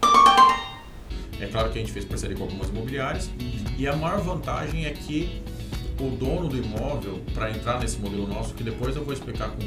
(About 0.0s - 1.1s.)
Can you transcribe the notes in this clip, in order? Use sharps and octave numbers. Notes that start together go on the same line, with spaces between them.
D6
C#6
G5
C6
A#5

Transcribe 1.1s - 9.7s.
É claro que a gente fez parceria com algumas imobiliárias e a maior vantagem é que o dono do imóvel, para entrar nesse modelo nosso, que depois eu vou explicar com